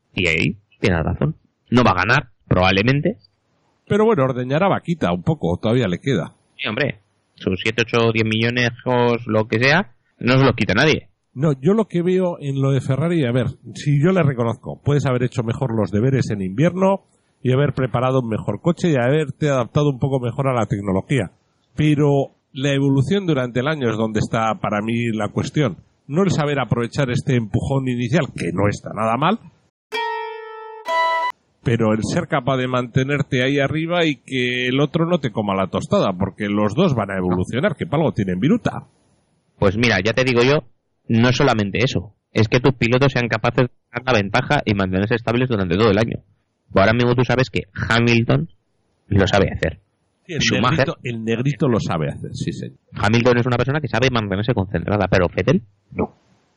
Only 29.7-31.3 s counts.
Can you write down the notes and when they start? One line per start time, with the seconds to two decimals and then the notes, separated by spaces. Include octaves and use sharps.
29.92 A4 A#4
30.88 E5 B5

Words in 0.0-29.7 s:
Y ahí tiene razón. No va a ganar, probablemente. Pero bueno, ordeñará vaquita un poco, todavía le queda. Sí, hombre, sus 7, 8, 10 millones, lo que sea, no se los quita nadie. No, yo lo que veo en lo de Ferrari, a ver, si yo le reconozco, puedes haber hecho mejor los deberes en invierno y haber preparado un mejor coche y haberte adaptado un poco mejor a la tecnología. Pero la evolución durante el año es donde está para mí la cuestión. No el saber aprovechar este empujón inicial, que no está nada mal,